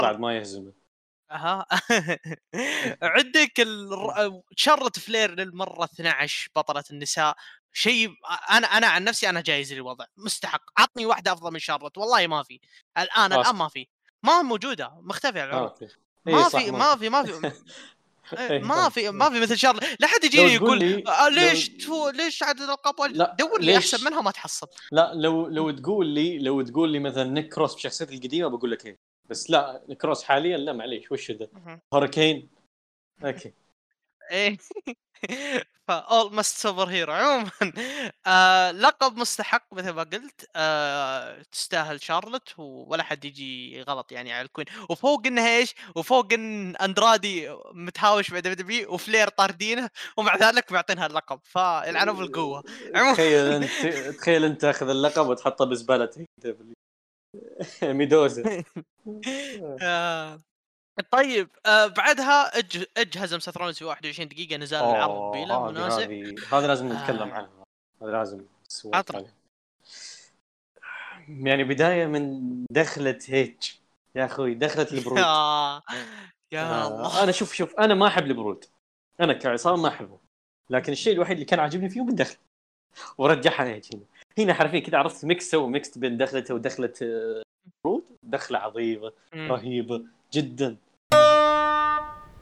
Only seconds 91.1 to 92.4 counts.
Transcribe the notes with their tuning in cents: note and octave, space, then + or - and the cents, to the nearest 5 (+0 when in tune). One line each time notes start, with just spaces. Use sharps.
D4 +45